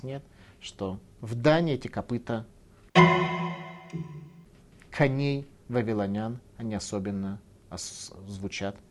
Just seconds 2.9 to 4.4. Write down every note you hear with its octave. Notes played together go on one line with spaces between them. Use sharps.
C#5 E5 F#5 A5 B5 C6